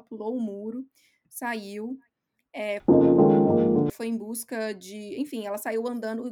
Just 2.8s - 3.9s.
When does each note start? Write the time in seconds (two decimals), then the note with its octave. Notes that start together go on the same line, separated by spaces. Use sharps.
2.88 F2 C#3 F3 A#3 D#4
3.18 D#3 G#3 C#4 F4 A4
3.46 G#2 F3 A#3
3.75 D3